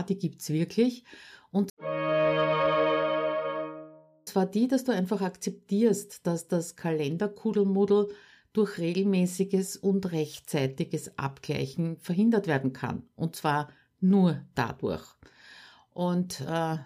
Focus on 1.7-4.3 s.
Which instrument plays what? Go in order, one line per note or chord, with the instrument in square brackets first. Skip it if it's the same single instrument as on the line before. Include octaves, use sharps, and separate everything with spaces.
[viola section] D#3 A#4 C#5 D#5